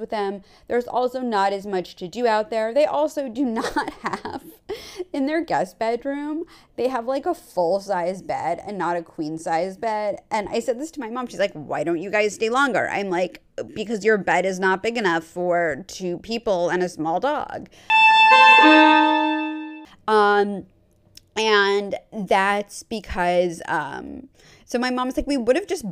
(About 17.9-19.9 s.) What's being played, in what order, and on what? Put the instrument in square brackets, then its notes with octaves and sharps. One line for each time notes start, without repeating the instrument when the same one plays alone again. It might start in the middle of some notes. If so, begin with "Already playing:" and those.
Already playing: [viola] A5
[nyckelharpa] C5
D#4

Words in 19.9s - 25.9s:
Um, and that's because um so my mom's like we would have just